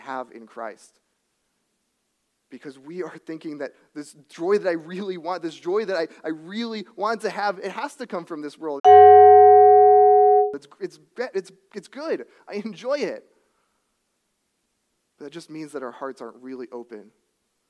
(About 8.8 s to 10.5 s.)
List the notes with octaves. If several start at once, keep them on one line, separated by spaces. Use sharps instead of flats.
G#4 F#5